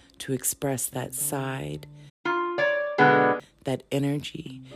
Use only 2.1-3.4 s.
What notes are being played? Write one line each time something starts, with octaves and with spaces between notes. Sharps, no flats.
F4
C#5 D5
B2 D3 G#3 B3